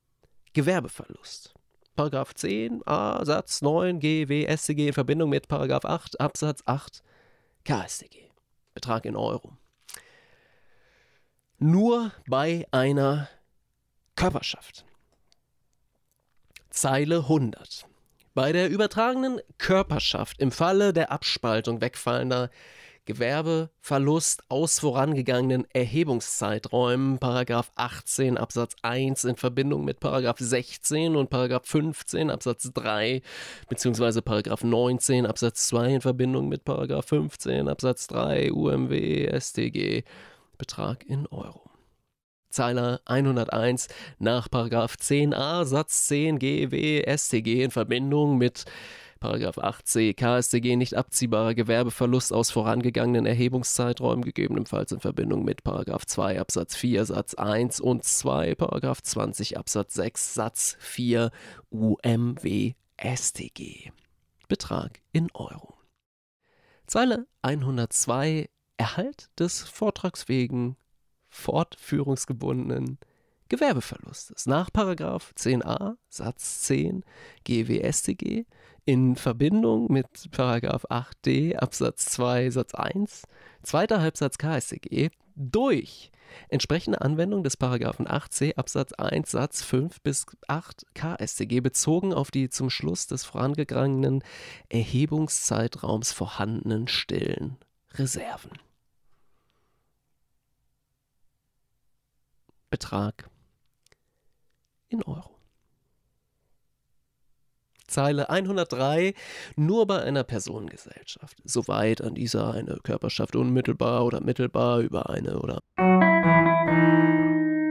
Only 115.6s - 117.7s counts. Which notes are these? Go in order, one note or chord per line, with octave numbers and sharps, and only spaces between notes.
F#3 F#4
E4
E3 E4
E4
E3 D#4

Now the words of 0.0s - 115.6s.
Gewerbeverlust. Paragraph 10a Satz 9 GW StG in Verbindung mit Paragraph 8 Absatz 8 KStG. Betrag in Euro. Nur bei einer Körperschaft. Zeile 100. Bei der übertragenen Körperschaft im Falle der Abspaltung wegfallender Gewerbeverlust aus vorangegangenen Erhebungszeiträumen, Paragraph 18 Absatz 1 in Verbindung mit Paragraph 16 und Paragraph 15 Absatz 3 beziehungsweise Paragraph 19 Absatz 2 in Verbindung mit Paragraph 15 Absatz 3 UMW StG Betrag in Euro. Zeile 101 nach Paragraph 10a Satz 10 GW StG in Verbindung mit 8c KStG nicht abziehbarer Gewerbeverlust aus vorangegangenen Erhebungszeiträumen, gegebenenfalls in Verbindung mit Paragraph 2 Absatz 4 Satz 1 und 2, Paragraph 20 Absatz 6 Satz 4 UMW StG. Betrag in Euro. Zeile 102 Erhalt des vortragsfähigen, fortführungsgebundenen Gewerbeverlustes nach 10a Satz 10 GWStG in Verbindung mit 8d Absatz 2 Satz 1 zweiter Halbsatz KStG durch entsprechende Anwendung des Paragraphen 8c Absatz 1 Satz 5 bis 8 KStG bezogen auf die zum Schluss des vorangegangenen Erhebungszeitraums vorhandenen stillen Reserven. Betrag in Euro. Zeile 103 nur bei einer Personengesellschaft, soweit an dieser eine Körperschaft unmittelbar oder mittelbar über eine oder